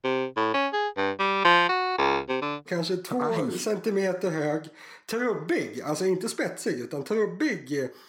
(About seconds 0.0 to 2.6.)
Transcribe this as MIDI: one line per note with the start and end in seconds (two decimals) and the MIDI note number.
0.04 0.26 48
0.37 0.52 45
0.54 0.68 61
0.73 0.88 68
0.97 1.11 43
1.19 1.43 55
1.45 1.64 53
1.69 1.97 66
1.98 2.19 37
2.29 2.38 48
2.42 2.56 50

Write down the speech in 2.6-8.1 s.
Kanske två Aj. centimeter hög. Trubbig, alltså inte spetsig utan trubbig eh,